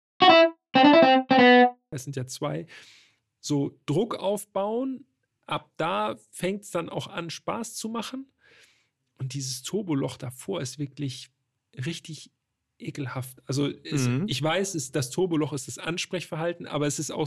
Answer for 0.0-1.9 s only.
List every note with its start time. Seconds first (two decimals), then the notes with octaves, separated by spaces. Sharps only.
0.22 F#4
0.29 E4
0.75 C4
0.84 D4
0.93 E4
1.02 C4
1.31 C4
1.39 B3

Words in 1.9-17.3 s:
es sind ja zwei, so Druck aufbauen. Ab da fängt es dann auch an, Spaß zu machen. Und dieses Turboloch davor ist wirklich richtig ekelhaft. Also es, Mhm. ich weiß, es, das Turboloch ist das Ansprechverhalten, aber es ist auch